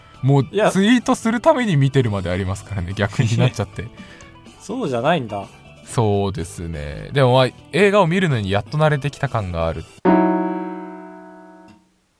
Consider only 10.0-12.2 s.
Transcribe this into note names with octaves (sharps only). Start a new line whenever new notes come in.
F#3 D#4 E4